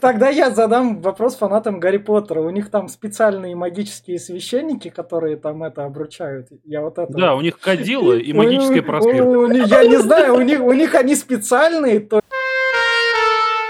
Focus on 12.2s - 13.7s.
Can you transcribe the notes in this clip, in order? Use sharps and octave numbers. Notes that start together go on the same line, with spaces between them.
C5
A#4
A4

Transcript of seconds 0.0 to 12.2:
Тогда я задам вопрос фанатам Гарри Поттера. У них там специальные магические священники, которые там это обручают. Я вот это... Да, у них кадила и магическая них- Я не знаю, у них они специальные, то